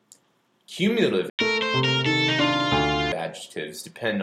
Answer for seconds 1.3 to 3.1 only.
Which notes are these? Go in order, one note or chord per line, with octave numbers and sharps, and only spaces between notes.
A3 A#4
C5
C3
A#4
D#3 A4
D#4
D4 F4
D2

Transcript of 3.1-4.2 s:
adjectives depend